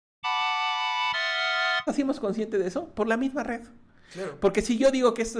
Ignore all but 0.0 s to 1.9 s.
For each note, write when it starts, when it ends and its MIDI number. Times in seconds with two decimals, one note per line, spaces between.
0.24 1.11 78
0.24 1.11 81
0.24 1.11 83
0.24 1.11 86
1.13 1.79 76
1.13 1.79 78
1.13 1.79 84
1.13 1.79 87
1.13 1.79 89
1.13 1.79 93